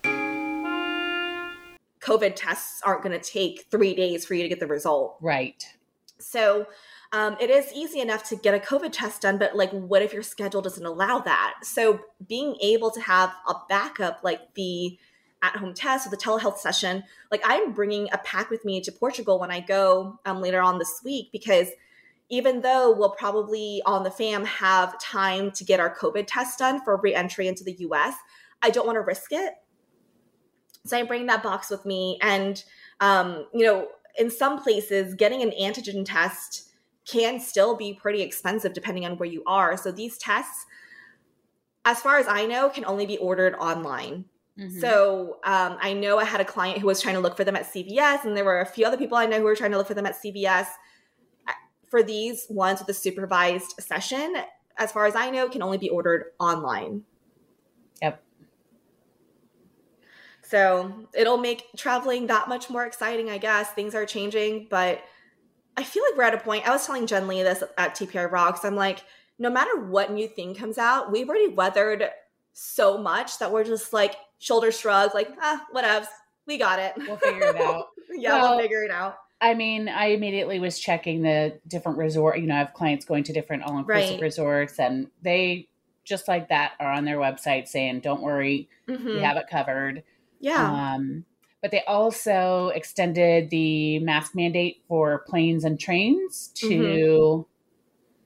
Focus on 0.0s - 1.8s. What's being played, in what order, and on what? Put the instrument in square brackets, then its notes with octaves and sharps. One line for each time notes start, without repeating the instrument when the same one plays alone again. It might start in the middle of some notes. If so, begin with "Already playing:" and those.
[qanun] C#4 G#4 [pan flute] D#4 [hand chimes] D7
[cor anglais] F4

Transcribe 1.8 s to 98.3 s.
COVID tests aren't going to take three days for you to get the result. Right. So um, it is easy enough to get a COVID test done, but like, what if your schedule doesn't allow that? So being able to have a backup like the at home test or the telehealth session, like I'm bringing a pack with me to Portugal when I go um, later on this week because even though we'll probably on the fam have time to get our COVID test done for reentry into the US, I don't want to risk it so I bring that box with me. And, um, you know, in some places, getting an antigen test can still be pretty expensive depending on where you are. So these tests, as far as I know, can only be ordered online. Mm-hmm. So um, I know I had a client who was trying to look for them at CVS, and there were a few other people I know who were trying to look for them at CVS. For these ones with a supervised session, as far as I know, can only be ordered online. Yep. So it'll make traveling that much more exciting, I guess. Things are changing, but I feel like we're at a point. I was telling Jen Lee this at TPI Rocks. I'm like, no matter what new thing comes out, we've already weathered so much that we're just like shoulder shrug, like, ah, whatevs. We got it. We'll figure it out. yeah, well, we'll figure it out. I mean, I immediately was checking the different resort. You know, I have clients going to different all inclusive right. resorts, and they just like that are on their website saying, "Don't worry, mm-hmm. we have it covered." Yeah. Um, but they also extended the mask mandate for planes and trains to mm-hmm.